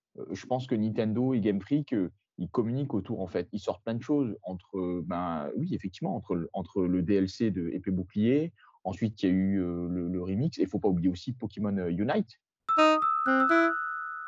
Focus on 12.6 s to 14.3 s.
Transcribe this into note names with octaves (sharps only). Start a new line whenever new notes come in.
E6
D#4 D#6
E6
C4 F#6
E6
E4 F#6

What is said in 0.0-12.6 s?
euh, je pense que Nintendo et Game Freak, euh, ils communiquent autour. En fait, ils sortent plein de choses entre, ben oui, effectivement, entre le DLC de Épée Bouclier. Ensuite, il y a eu le, remix. Et il faut pas oublier aussi Pokémon Unite,